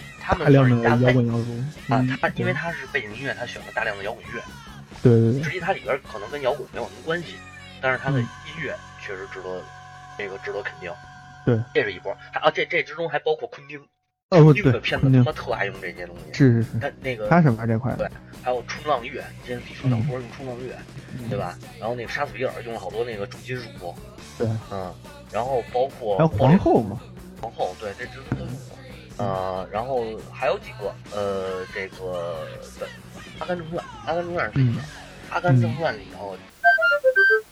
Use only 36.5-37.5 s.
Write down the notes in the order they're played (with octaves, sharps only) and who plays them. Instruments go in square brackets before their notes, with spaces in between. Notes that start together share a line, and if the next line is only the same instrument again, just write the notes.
[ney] F5 [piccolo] G6
[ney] E5
[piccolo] F6
[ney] D5
C5
[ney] G4 [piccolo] G6
[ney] A4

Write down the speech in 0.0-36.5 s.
他们是一大摇滚啊，他因为他是背景音乐，他选了大量的摇滚乐，对对对，实际它里边可能跟摇滚没有什么关系，但是它的音乐确实值得这个值得肯定，对，这是一波，还啊这这之中还包括昆汀。哦，对，片子他妈特爱用这些东西。是是是，他那个他是玩这块。对，还有冲浪乐，之前比说小说用冲浪乐，对吧？然后那个杀死比尔用了好多那个重金属。对，嗯，然后包括还有皇后嘛，皇后，对，这这都用过。呃，然后还有几个，呃，这个《阿甘正传》，《阿甘正传》是一个？《阿甘正传》里头